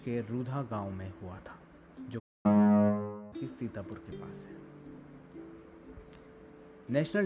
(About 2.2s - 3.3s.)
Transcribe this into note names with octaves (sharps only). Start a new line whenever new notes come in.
G#2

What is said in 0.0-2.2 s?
के रूधा गाँव में हुआ था। जो